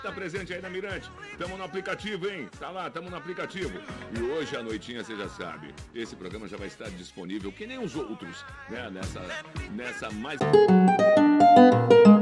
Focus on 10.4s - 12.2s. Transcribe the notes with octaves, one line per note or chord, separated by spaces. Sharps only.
D2
G#4
F#3
G5
D#5
D4
F5
B3
A#2
A#4
G#3